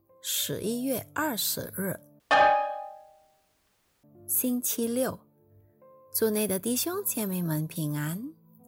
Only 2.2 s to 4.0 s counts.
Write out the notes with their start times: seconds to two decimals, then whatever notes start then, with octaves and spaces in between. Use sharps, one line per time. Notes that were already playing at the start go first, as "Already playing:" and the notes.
2.31 D5 D#5 G5 G#5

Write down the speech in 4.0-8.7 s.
星期六，祝内的弟兄姐妹们平安。